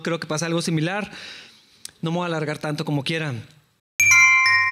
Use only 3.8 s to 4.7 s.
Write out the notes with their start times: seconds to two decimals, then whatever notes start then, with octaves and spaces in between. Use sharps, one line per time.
4.00 D7
4.11 C6 F6 C7
4.46 A#6